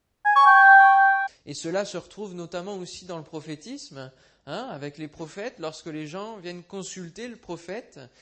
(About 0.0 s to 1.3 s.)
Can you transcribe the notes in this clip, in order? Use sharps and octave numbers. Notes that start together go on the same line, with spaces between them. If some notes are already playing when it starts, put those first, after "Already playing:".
G#5
C#6
G5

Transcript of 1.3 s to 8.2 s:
et cela se retrouve notamment aussi dans le prophétisme, hein, avec les prophètes, lorsque les gens viennent consulter le prophète,